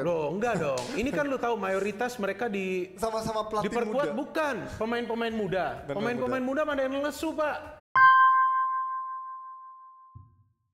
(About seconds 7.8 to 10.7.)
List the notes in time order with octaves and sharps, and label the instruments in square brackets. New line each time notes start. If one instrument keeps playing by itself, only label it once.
[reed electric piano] C6 G6